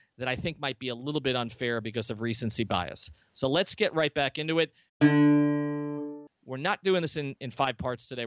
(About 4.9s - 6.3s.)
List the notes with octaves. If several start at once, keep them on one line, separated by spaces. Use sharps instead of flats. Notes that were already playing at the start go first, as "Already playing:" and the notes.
D3